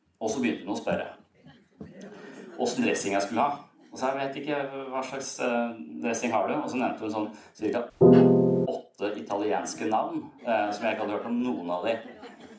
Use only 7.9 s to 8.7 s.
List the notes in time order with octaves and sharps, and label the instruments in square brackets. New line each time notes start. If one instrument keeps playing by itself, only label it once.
[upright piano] C3 F3 G#3 B3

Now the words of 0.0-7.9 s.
Og så begynte hun å spørre åssen dressing jeg skulle ha. Og så jeg vet ikke hva slags eh, dressing har du? Og så nevnte hun sånn ca.